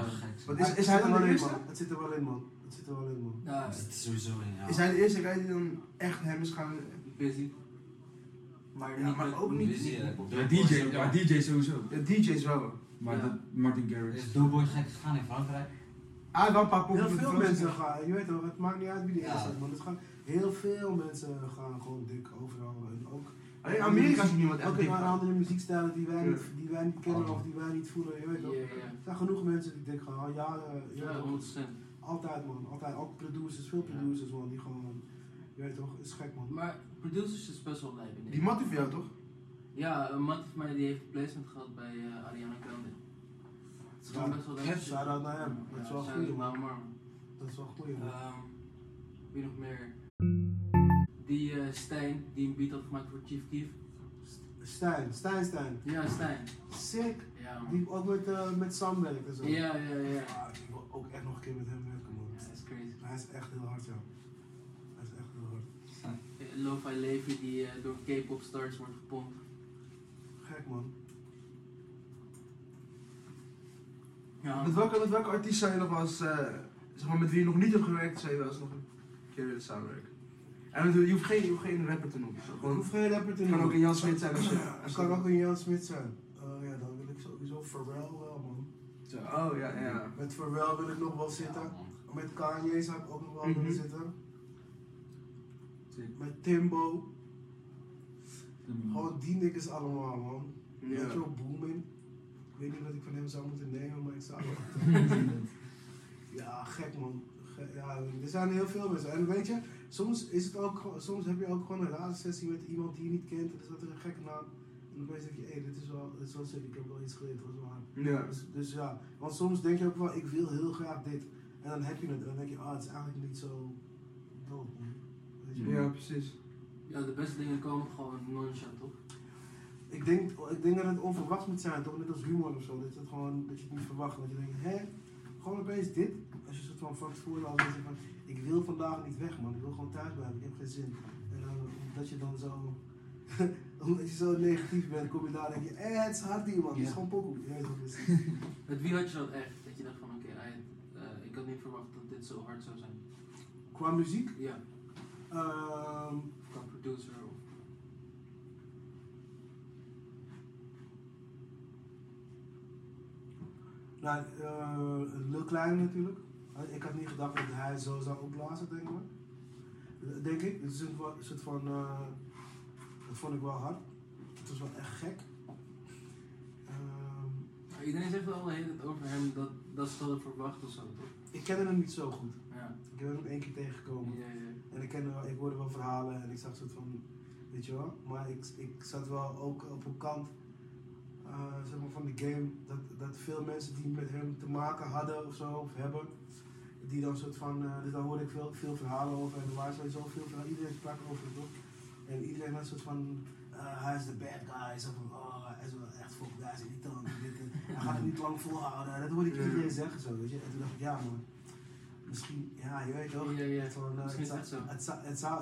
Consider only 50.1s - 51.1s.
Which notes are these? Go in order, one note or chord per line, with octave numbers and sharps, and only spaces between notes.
G2 F3
F2 C#3 F3 A5
A5